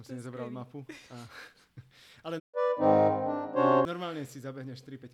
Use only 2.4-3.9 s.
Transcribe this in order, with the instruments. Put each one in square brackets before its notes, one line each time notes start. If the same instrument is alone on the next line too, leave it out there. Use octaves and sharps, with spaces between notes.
[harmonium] B4 D5
G#2 D#3 C4 D#4
D4
C3 C#4 D4 F#4 C5 C#5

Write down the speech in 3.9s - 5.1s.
normálne si zabehneš 3-5